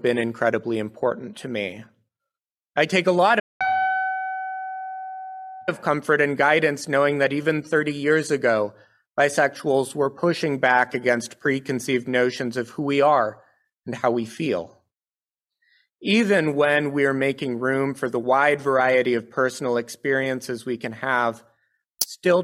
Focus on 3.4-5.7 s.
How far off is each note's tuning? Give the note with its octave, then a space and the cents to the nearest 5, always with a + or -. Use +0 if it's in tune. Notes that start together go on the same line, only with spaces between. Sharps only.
F#5 +40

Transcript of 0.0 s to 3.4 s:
been incredibly important to me. I take a lot